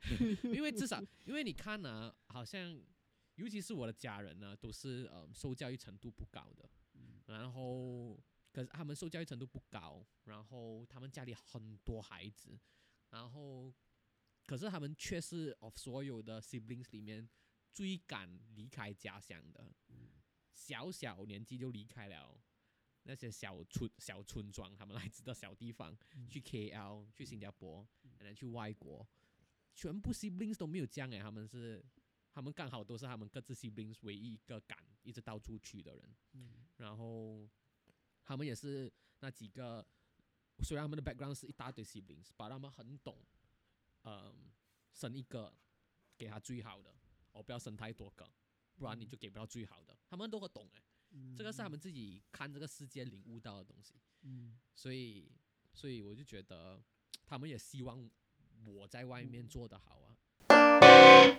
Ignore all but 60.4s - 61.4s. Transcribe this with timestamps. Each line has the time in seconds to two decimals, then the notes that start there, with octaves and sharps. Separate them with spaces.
60.50 A#3 D4
60.82 B3 C#4 F#4 C5 D5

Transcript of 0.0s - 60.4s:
因为至少，因为你看呢、好像尤其是我的家人呢，都是呃受教育程度不高的，然后可是他们受教育程度不高，然后他们家里很多孩子，然后 可是他们却是 of 所有的 siblings 里面 最敢离开家乡的，小小年纪就离开了。那些小村小村庄，他们来自的小地方，去 KL，去新加坡，然后去外国，全部 siblings 都没有这样诶，他们是，他们刚好都是他们各自 siblings 唯一一个敢一直到处去的人，嗯。然后他们也是那几个，虽然他们的 background 是一大堆 siblings，把他们很懂，嗯，生一个给他最好的，哦，不要生太多个，不然你就给不到最好的，他们都会懂诶，这个是他们自己看这个世界领悟到的东西。嗯所以，所以我就觉得他们也希望我在外面做得好啊，